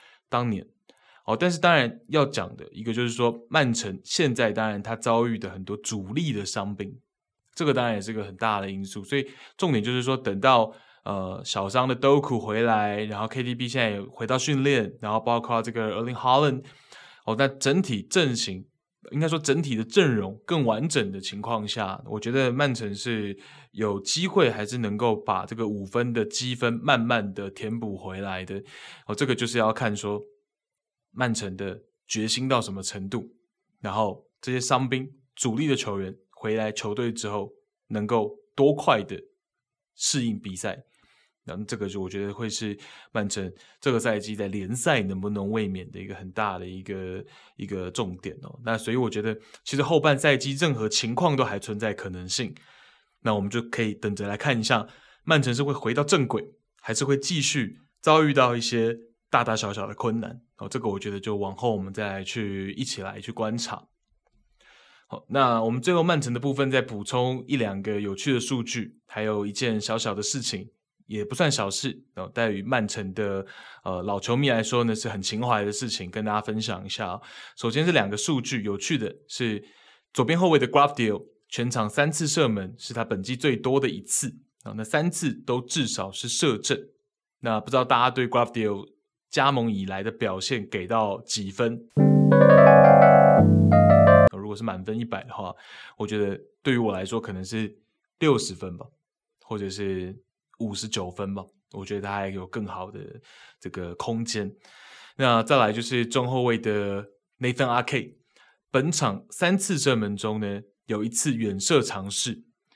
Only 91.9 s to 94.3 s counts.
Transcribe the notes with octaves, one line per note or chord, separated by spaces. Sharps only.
D3 G3 C4
B4 C#5
C5 D5
C#5 D#5
D5 E5
F#5 G#5
F5 G5
E5 F#5
G2 E3 A3
D#5 F5
D5 E5
C5 D5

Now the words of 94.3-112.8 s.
如果是满分一百的话，我觉得对于我来说可能是六十分吧，或者是五十九分吧。我觉得他还有更好的这个空间。那再来就是中后卫的 Nathan Ake，本场三次射门中呢，有一次远射尝试，